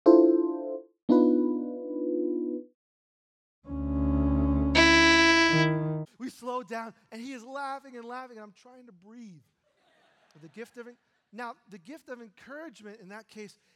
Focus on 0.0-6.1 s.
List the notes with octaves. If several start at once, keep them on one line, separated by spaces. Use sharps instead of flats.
D4 E4 F4 A4 C5
B3 D4 D#4 F4 B4
D2 C#4
E4
D#3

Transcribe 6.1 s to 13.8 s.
We slow down, and he is laughing and laughing, and I'm trying to breathe. The gift of now, the gift of encouragement in that case,